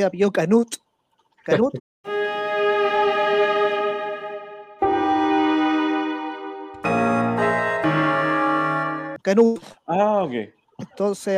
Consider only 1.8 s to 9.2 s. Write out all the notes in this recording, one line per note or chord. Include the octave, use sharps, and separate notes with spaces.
G#4 D#5
D#4 G4 B4
A#1 A#3 C#4 D#6 D#7
G#4 C5 D#5 E5 A#5
D#3 C#4 D5